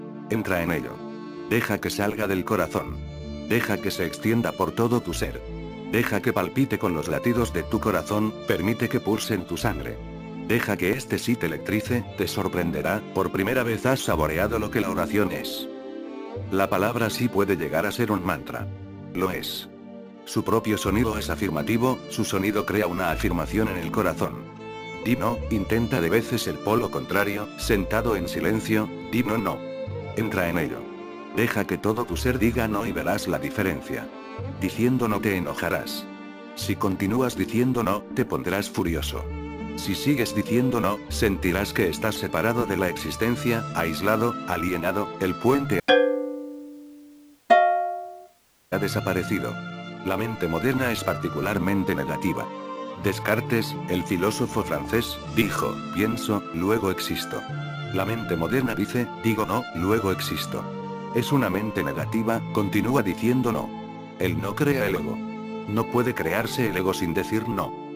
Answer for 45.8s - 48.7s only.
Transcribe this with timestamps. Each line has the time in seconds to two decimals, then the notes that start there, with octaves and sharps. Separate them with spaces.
45.88 D4 B4 C5 F#5
47.50 F#4 D#5 F5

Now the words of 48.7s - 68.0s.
ha desaparecido. La mente moderna es particularmente negativa. Descartes, el filósofo francés, dijo, pienso, luego existo. La mente moderna dice, digo no, luego existo. Es una mente negativa, continúa diciendo no. El no crea el ego. No puede crearse el ego sin decir no.